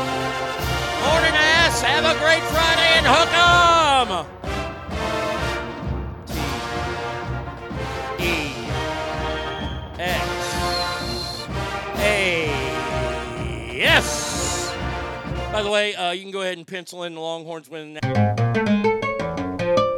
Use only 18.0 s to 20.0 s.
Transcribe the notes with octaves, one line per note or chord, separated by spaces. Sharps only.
C3
G#2
A#2
A3
G#3
A4
C#5
E2
F#2
F3
D5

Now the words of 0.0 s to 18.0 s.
ass. Have a great Friday and hook 'em. By the way, uh, you can go ahead and pencil in the Longhorns winning the